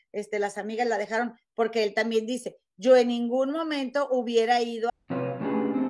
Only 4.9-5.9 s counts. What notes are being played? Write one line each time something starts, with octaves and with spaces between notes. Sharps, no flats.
C3 F#3 B4 F5
C#3 A3 D4 G4 G#4 B4
A3 C4